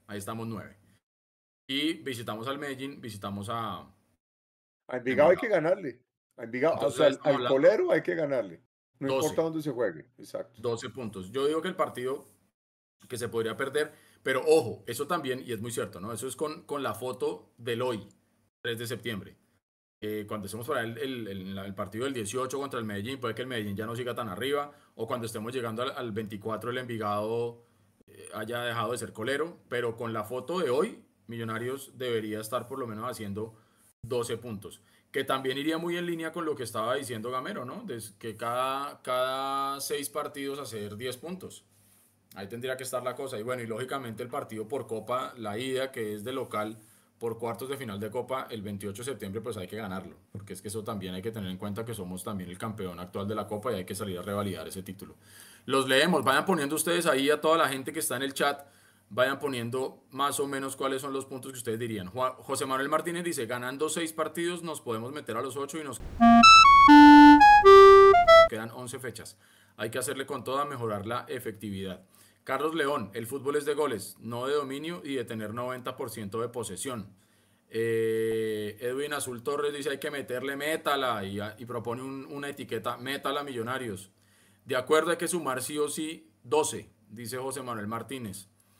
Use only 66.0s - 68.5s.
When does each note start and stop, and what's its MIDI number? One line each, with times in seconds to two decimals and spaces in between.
66.21 66.42 58
66.43 66.61 88
66.64 66.86 85
66.88 67.35 62
67.40 67.58 80
67.64 68.13 67
68.13 68.22 77
68.27 68.42 76